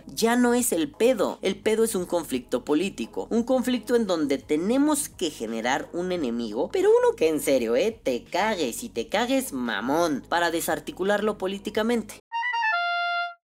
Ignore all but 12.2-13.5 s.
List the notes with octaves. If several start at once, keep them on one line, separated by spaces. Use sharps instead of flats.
A#5
B5
A#5
A5
F5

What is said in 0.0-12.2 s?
ya no es el pedo, el pedo es un conflicto político, un conflicto en donde tenemos que generar un enemigo, pero uno que en serio, eh, te cagues y te cagues mamón para desarticularlo políticamente.